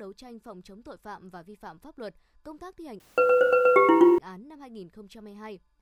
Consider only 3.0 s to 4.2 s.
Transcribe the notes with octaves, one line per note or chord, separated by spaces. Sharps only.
B4
B4
C5
B4
B4
G4
E4
F4